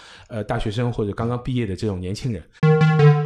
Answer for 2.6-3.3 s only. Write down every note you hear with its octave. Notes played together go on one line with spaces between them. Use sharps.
D#3
D#3
D3